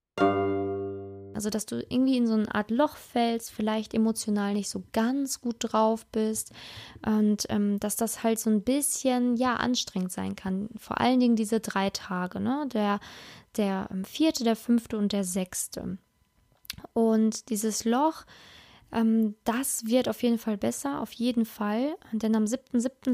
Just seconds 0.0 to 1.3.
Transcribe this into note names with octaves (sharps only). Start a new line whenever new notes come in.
G2 F5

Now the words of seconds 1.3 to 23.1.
Also, dass du irgendwie in so eine Art Loch fällst, vielleicht emotional nicht so ganz gut drauf bist und ähm, dass das halt so ein bisschen, ja, anstrengend sein kann. Vor allen Dingen diese drei Tage, ne? Der, der ähm, vierte, der fünfte und der sechste. Und dieses Loch, ähm, das wird auf jeden Fall besser, auf jeden Fall. Denn am 7.7.